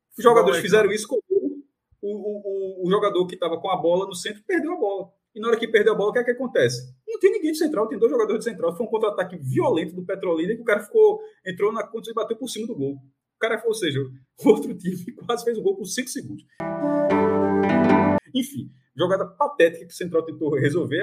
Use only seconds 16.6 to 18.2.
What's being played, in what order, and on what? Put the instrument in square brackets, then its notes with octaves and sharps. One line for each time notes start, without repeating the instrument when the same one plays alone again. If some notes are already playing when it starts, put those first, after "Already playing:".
Already playing: [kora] E3 G3
[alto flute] D4
[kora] G2 G3 [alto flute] A4
[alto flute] G4
[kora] G3
[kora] E3 [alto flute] B3
[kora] A3
G2 G3
[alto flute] D4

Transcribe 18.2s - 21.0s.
Enfim, jogada patética que o Central tentou resolver.